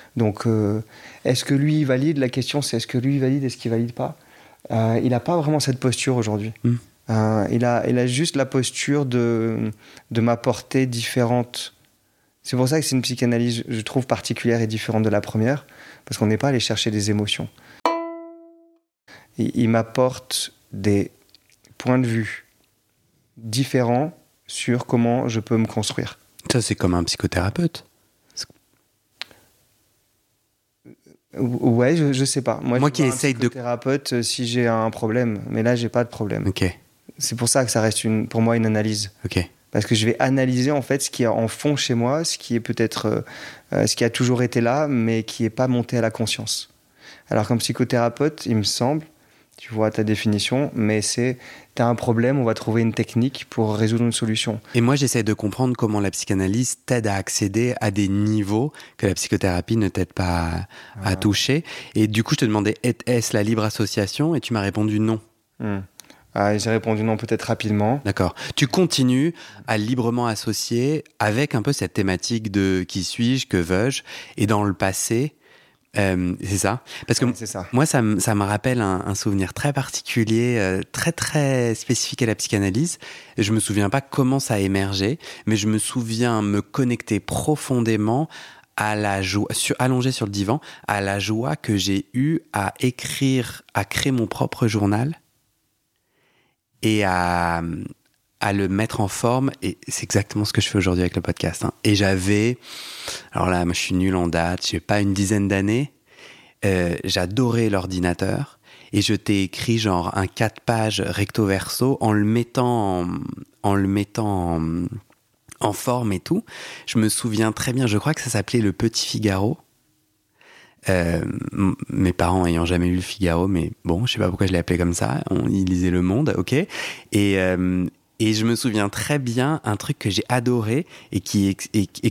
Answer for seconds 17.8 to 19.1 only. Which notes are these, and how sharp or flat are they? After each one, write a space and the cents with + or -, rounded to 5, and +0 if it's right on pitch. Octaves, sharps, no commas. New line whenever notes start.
E4 +20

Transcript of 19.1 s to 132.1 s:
Il, il m'apporte des points de vue différents sur comment je peux me construire. Ça, c'est comme un psychothérapeute. Ou- Ouais, je, je sais pas. Moi je qui essaye de- psychothérapeute euh, si j'ai un problème, mais là j'ai pas de problème. Ok, C'est pour ça que ça reste une, pour moi une analyse, ok. parce que je vais analyser en fait ce qui est en fond chez moi, ce qui est peut-être, euh, euh, ce qui a toujours été là, mais qui est pas monté à la conscience. Alors comme psychothérapeute, il me semble, tu vois ta définition, mais c'est t'as un problème, on va trouver une technique pour résoudre une solution. Et moi, j'essaie de comprendre comment la psychanalyse t'aide à accéder à des niveaux que la psychothérapie ne t'aide pas à, à toucher. Et du coup, je te demandais, est- est-ce la libre association? Et tu m'as répondu non. Hmm. Ah, J'ai répondu non peut-être rapidement. D'accord. Tu continues à librement associer avec un peu cette thématique de qui suis-je, que veux-je, et dans le passé, euh, c'est ça Parce que Ouais, ça. moi, ça, me- ça me rappelle un, un souvenir très particulier, euh, très très spécifique à la psychanalyse. Je me souviens pas comment ça a émergé, mais je me souviens me connecter profondément à la joie, sur, allongé sur le divan, à la joie que j'ai eue à écrire, à créer mon propre journal et à, à le mettre en forme. Et c'est exactement ce que je fais aujourd'hui avec le podcast. hein. Et j'avais, alors là, moi je suis nul en date, j'ai pas une dizaine d'années. Euh, J'adorais l'ordinateur et je t'ai écrit genre un 4 pages recto verso en le mettant en, le mettant en, forme et tout. Je me souviens très bien, je crois que ça s'appelait Le Petit Figaro. Euh, mes parents ayant jamais lu le Figaro, mais bon, je sais pas pourquoi je l'ai appelé comme ça. On, ils lisaient Le Monde, ok. Et, euh, et je me souviens très bien un truc que j'ai adoré et, qui, et, et